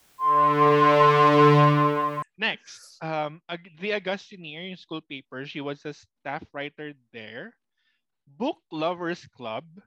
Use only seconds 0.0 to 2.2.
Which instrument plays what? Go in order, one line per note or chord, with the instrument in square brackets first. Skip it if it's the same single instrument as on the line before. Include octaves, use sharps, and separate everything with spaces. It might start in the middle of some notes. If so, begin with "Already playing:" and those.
[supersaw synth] D3 [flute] C6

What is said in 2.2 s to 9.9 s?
Next, um, The Augustineer, yung school paper, she was a staff writer there. Book Lovers Club.